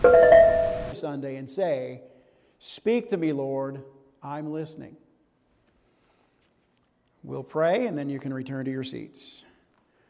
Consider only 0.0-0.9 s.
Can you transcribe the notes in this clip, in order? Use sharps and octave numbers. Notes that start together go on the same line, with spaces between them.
B4
E5
D#5
E5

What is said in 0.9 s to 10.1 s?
Sunday and say, Speak to me, Lord, I'm listening. We'll pray and then you can return to your seats.